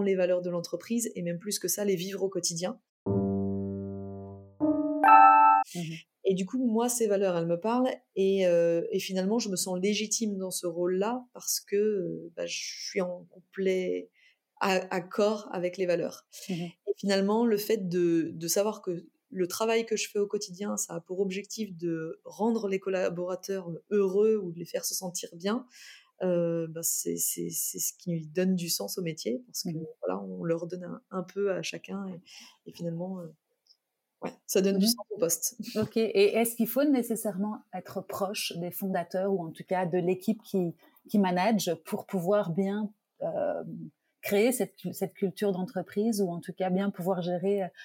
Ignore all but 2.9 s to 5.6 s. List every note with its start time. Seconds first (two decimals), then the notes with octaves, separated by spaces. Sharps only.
3.06 G2
4.60 D4 D#4
5.04 G5 A5 E6